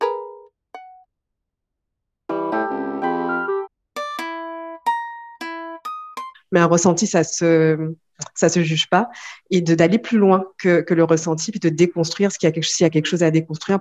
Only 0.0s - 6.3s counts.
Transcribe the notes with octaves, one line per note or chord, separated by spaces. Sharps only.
G#4 A#4 B4
F#5
E3 G3
A2 G4 A4
C#2 C4
F2 G#4 G5 B5
F6
G4
D5
E4
A#5
E4
D#6
C6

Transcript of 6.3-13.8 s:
mais un ressenti, ça se ça se juge pas et de d'aller plus loin que, que le ressenti puis de déconstruire ce qu'il y a quelque, s'il y a quelque chose à déconstruire